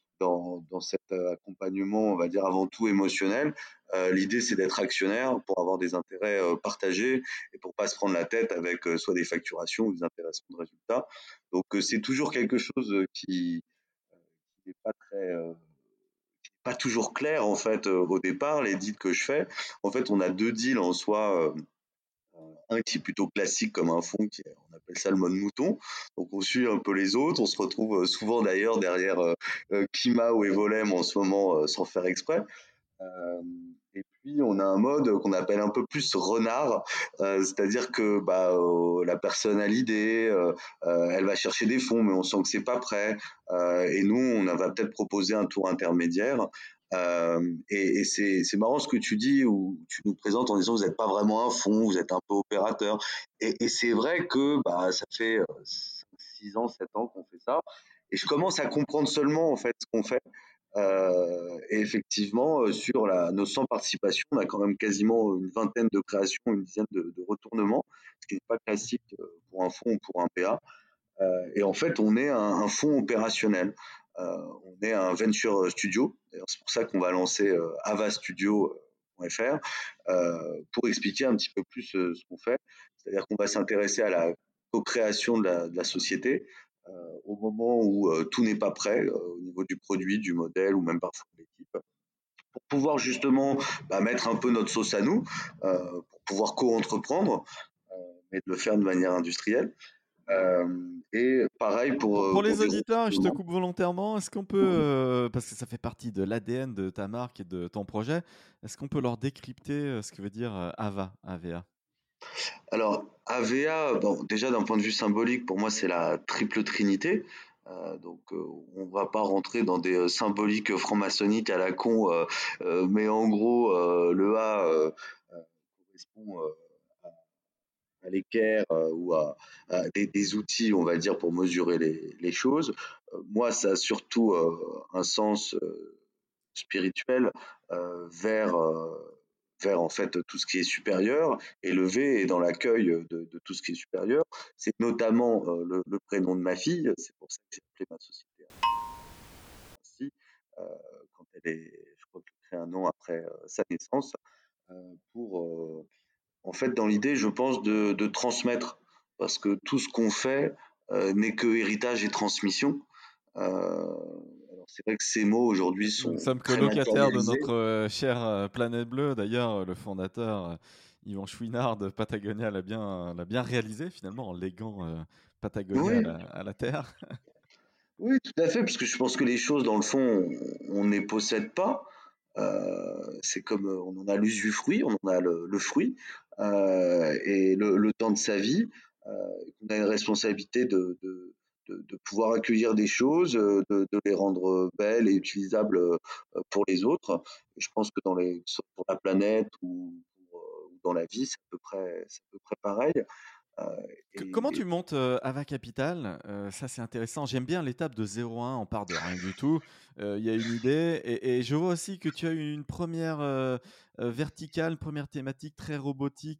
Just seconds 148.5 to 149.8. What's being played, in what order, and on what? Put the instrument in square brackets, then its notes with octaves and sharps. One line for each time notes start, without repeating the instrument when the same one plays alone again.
[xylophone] A#5 C6